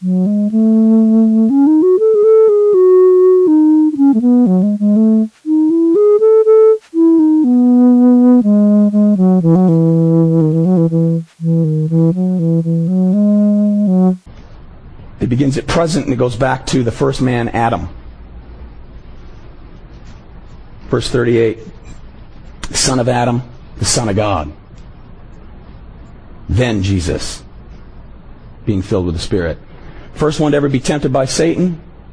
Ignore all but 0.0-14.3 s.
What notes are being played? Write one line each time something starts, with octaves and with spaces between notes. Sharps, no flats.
F#3
G#3
A3
C#4
D#4
F#4
A4
G#4
A4
G#4
F#4
D#4
D#4
C#4
A3
B3
F#3
G#3
G#3
A3
D#4
E4
G#4
A4
A4
E4
D#4
B3
G#3
G#3
F#3
E3
F#3
E3
D#3
E3
F#3
E3
E3
E3
D#3
E3
F#3
E3
E3
F#3
G#3
F#3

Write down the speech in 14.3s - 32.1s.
It begins at present and it goes back to the first man, Adam. Verse 38 son of Adam, the son of God. Then Jesus, being filled with the Spirit. First one to ever be tempted by Satan,